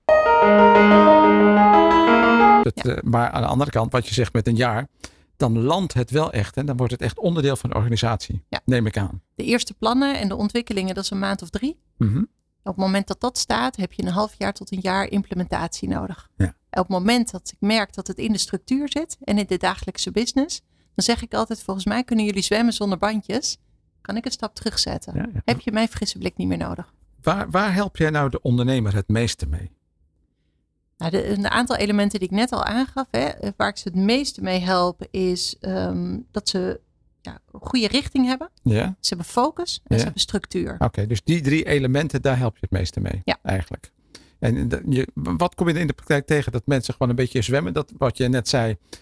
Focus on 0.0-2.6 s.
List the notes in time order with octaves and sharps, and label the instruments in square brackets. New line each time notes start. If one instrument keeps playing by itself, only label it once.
[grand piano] D#5
A#4
G#3
A#4
G#3
D#4
D#4
G#3
G#3
G#4
E4
E4
A#3
A#3
G#4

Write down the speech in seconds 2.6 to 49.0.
het, Ja. eh, maar aan de andere kant, wat je zegt met een jaar, dan landt het wel echt. En dan wordt het echt onderdeel van de organisatie. Ja. Neem ik aan. De eerste plannen en de ontwikkelingen, dat is een maand of drie. Mhm. Op het moment dat dat staat, heb je een half jaar tot een jaar implementatie nodig. Ja. En op het moment dat ik merk dat het in de structuur zit en in de dagelijkse business, dan zeg ik altijd: volgens mij kunnen jullie zwemmen zonder bandjes. Kan ik een stap terugzetten? Ja, ja. Heb je mijn frisse blik niet meer nodig? Waar, waar help jij nou de ondernemer het meeste mee? Nou, de, een aantal elementen die ik net al aangaf, hè, waar ik ze het meeste mee help, is ehm, dat ze ja, een goede richting hebben. Ja. Ze hebben focus en Ja. ze hebben structuur. Oké, dus die drie elementen, daar help je het meeste mee. Ja. Eigenlijk. En je, wat kom je in de praktijk tegen dat mensen gewoon een beetje zwemmen? Dat wat je net zei,